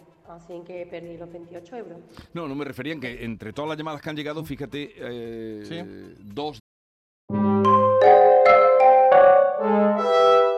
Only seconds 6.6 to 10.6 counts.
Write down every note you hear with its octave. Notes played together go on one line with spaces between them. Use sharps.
G#2 G3
C5 C6
G#4 D5 F#5 G5
D5 F5 E6
G5
C#5 D5 F#5
G#3 A4
G4 B4 E5